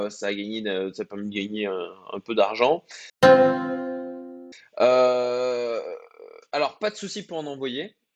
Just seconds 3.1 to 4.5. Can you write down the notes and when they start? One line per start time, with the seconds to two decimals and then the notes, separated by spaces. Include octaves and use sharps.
3.23 C4 F4